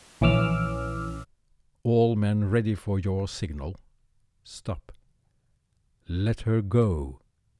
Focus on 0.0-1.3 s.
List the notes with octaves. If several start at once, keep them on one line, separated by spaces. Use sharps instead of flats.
A#1 E3 C#4 D6 E6 F6